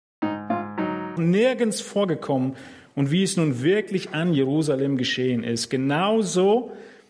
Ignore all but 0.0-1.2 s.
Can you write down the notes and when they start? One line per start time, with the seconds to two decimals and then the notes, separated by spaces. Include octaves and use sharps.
0.22 G#2 D#4
0.50 G#2 F4
0.78 F#3 D#4